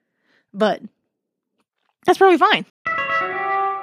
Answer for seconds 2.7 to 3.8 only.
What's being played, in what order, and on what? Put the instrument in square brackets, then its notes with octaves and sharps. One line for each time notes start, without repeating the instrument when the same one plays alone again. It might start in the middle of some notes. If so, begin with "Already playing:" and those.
[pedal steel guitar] E5
C#5
E5
F#4
G4